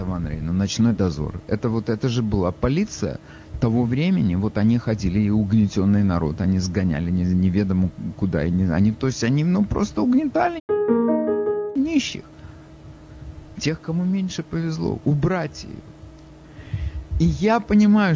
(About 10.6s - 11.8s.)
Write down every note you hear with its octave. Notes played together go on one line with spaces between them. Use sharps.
G#4
A#3
D#4
G#4
G#4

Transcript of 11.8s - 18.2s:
нищих. Тех, кому меньше повезло. Убрать ее. И я понимаю,